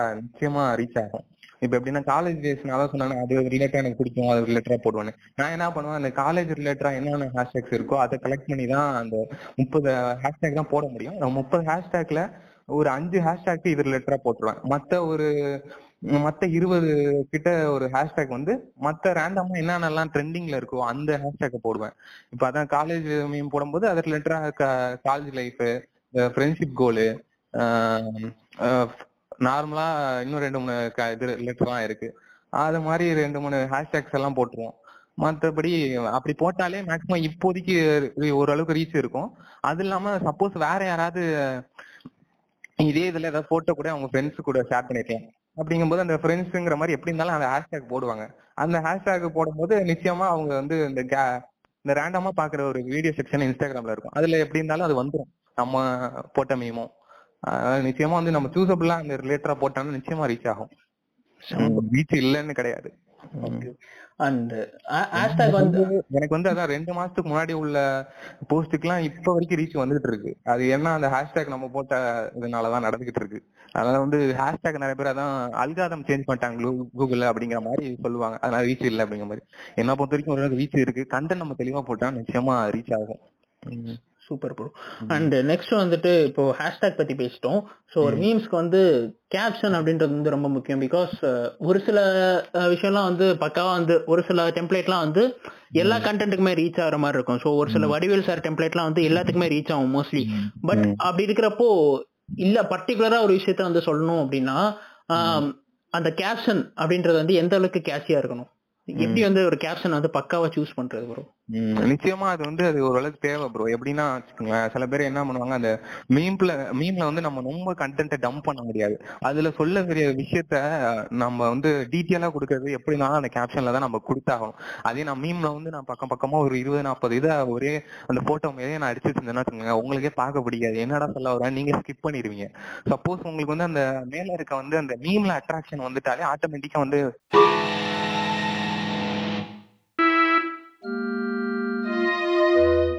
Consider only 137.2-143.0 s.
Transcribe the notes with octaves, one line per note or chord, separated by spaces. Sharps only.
G#2 E3 F4 G#4 A5 C#6 D6 A#6
E4
G#3 A#3 G4 F6
F4 D#5
E2 B4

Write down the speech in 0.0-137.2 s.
நிச்சயமா ரீச் ஆகும். இப்ப எப்படின்னா காலேஜ் டேஸ் நான் அது ரிலேட்டா எனக்கு பிடிக்கும் அது ரிலேட்டடா போடுவேன் நான் என்ன பண்ணுவேன் அந்த காலேஜ் ரிலேட்டடா என்னென்ன ஹேஷ்டேக்ஸ் இருக்கோ அதை கலெக்ட் பண்ணி தான் அந்த முப்பது ஹேஷ்டேக் தான் போட முடியும். முப்பது ஹேஷ்டேக்ல ஒரு அஞ்சு ஹேஷ்டேக் இது ரிலேட்டடா போட்டுருவேன். மத்த ஒரு மத்த இருபது கிட்ட ஒரு ஹேஷ்டேக் வந்து மத்த ரேண்டமா என்னென்னலாம் ட்ரெண்டிங்ல இருக்கோ அந்த ஹேஷ்டேக் போடுவேன். இப்ப அதான் காலேஜ் மீம் போடும்போது அது ரிலேட்டடா காலேஜ் லைஃப் ஃப்ரெண்ட்ஷிப் கோலு நார்மலா இன்னும் ரெண்டு மூணு இது ரிலேட்டடா இருக்கு. அது மாதிரி ரெண்டு மூணு ஹேஷ்டேக்ஸ் எல்லாம் போட்டுருவோம். மற்றபடி அப்படி போட்டாலே மேக்ஸிமம் இப்போதைக்கு ஓரளவுக்கு ரீச் இருக்கும். அது இல்லாம சப்போஸ் வேற யாராவது இதே இதுல ஏதாவது போட்டோ கூட அவங்க ஃப்ரெண்ட்ஸ் கூட ஷேர் பண்ணிருக்கலாம். அப்படிங்கும்போது அந்த ஃப்ரெண்ட்ஸுங்கிற மாதிரி எப்படி இருந்தாலும் அந்த ஹேஷ்டேக் போடுவாங்க. அந்த ஹேஷ்டேக் போடும்போது நிச்சயமா அவங்க வந்து இந்த கே இந்த ரேண்டமா பாக்குற ஒரு வீடியோ செக்ஷன் இன்ஸ்டாகிராம்ல இருக்கும். அதுல எப்படி இருந்தாலும் அது வந்துடும் நம்ம போட்ட மீமும் நிச்சயமா வந்து நம்ம சூசபிளா அந்த ரிலேட்டடா போட்டோம்னா நிச்சயமா ரீச் ஆகும். ரீச் இல்லைன்னு கிடையாது. எனக்கு வந்து அதான் ரெண்டு மாசத்துக்கு முன்னாடி உள்ள போஸ்டுக்குலாம் இப்ப வரைக்கும் ரீச் வந்துகிட்டு இருக்கு. அது என்ன அந்த ஹேஷ்டேக் நம்ம போட்ட இதனாலதான் நடந்துகிட்டு இருக்கு. அதனால வந்து ஹேஷ்டேக் நிறைய பேர் அதான் அல்காதம் சேஞ்ச் பண்ணிட்டாங்க கூகுள் அப்படிங்கிற மாதிரி சொல்லுவாங்க. அதனால ரீச் இல்லை அப்படிங்கிற மாதிரி. என்ன பொறுத்த வரைக்கும் ஒரு ரீச் இருக்கு. கண்டென்ட் நம்ம தெளிவா போட்டா நிச்சயமா ரீச் ஆகும். சூப்பர் ப்ரோ அண்ட் நெக்ஸ்ட் வந்துட்டு இப்போ ஹேஷ்டேக் பத்தி பேசிட்டோம். ஸோ ஒரு மீம்ஸ்க்கு வந்து கேப்ஷன் அப்படின்றது வந்து ரொம்ப முக்கியம் பிகாஸ் ஒரு சில விஷயம்லாம் வந்து பக்காவா வந்து ஒரு சில டெம்ப்ளேட்லாம் வந்து எல்லா கண்டென்ட்டுக்குமே ரீச் ஆகிற மாதிரி இருக்கும். ஸோ ஒரு சில வடிவேல் சார் டெம்ப்ளேட்லாம் வந்து எல்லாத்துக்குமே ரீச் ஆகும் மோஸ்ட்லி பட் அப்படி இருக்கிறப்போ இல்ல பர்டிகுலரா ஒரு விஷயத்த வந்து சொல்லணும் அப்படின்னா அந்த கேப்ஷன் அப்படின்றது வந்து எந்த அளவுக்கு கேட்சியா இருக்கணும்? எப்படி வந்து ஒரு கேப்ஷன் வந்து பக்காவா சூஸ் பண்றது ப்ரோ நிச்சயமா அது வந்து அது ஓரளவுக்கு தேவை ப்ரோ எப்படின்னா சில பேர் என்ன பண்ணுவாங்க அந்த மீம்ல மீம்ல வந்து நம்ம ரொம்ப கண்டென்ட்டை டம்ப் பண்ண முடியாது. அதுல சொல்ல வேண்டிய விஷயத்த நம்ம வந்து டீட்டெயிலா கொடுக்கறது எப்படினாலும் அந்த கேப்ஷன்ல தான் நம்ம கொடுத்தாகணும். அதே நான் மீம்ல வந்து நான் பக்கம் பக்கமா ஒரு இருபது நாற்பது இதை ஒரே அந்த போட்டோ மேலே நான் அடிச்சு வச்சிருந்தேன்னா வச்சுக்கோங்க உங்களுக்கே பார்க்க பிடிக்காது. என்னடா சொல்ல வரேன் நீங்க ஸ்கிப் பண்ணிடுவீங்க. சப்போஸ் உங்களுக்கு வந்து அந்த மேல இருக்க வந்து அந்த மீம்ல அட்ராக்ஷன் வந்துட்டாலே ஆட்டோமேட்டிக்கா வந்து